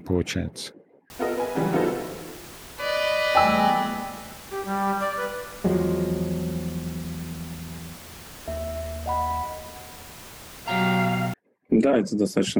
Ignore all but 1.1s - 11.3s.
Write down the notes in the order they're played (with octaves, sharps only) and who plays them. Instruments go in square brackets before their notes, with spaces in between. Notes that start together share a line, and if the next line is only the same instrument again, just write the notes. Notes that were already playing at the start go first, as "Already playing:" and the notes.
[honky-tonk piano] B3 F4 A4 A#4 D#5
B4 G#5
G#2 C#3 E3 F#3 G3
B3 D#4 F4 F#4 A4 C5
[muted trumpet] B4 [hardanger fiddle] D5 D#5
[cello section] E2 G3 A3 [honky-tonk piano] G5 G#5 E6
[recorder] G4
G3
D5
B4
[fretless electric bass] E2 F3 F#3 G#3
[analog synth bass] D#2 [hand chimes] E5
[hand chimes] D#5 F#5 B5
[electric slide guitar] B2 G4 A#5 [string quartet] F#3 [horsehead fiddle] F5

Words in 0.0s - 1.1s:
получается.